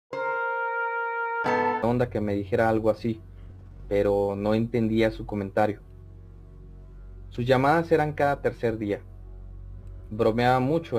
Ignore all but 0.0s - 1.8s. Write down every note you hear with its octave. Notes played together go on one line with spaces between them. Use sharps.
A#4 C5
G#2 B3 A4 A5